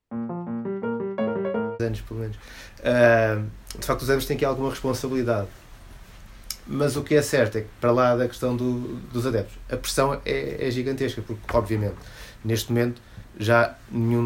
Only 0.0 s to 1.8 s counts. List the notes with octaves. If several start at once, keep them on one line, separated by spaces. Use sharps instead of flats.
A#2
F3
A#2
G3
A#2 A#4
G3
A2 C#5
A#4
G3
C#5
A2 A#4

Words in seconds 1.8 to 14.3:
anos, pelo menos, uh, de facto os adeptos têm aqui alguma responsabilidade. Mas o que é certo é que, para lá da questão do, dos adeptos, a pressão é, é gigantesca, porque, obviamente, neste momento, já nenhum